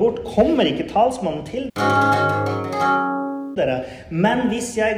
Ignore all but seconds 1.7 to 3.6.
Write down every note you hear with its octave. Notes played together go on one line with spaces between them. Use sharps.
G#2 C#4 F#4
C#4
G#2
C#4
D#3 C#4 F#4
G#2
F#3
F#3
G#4
F#3 C#4 F#4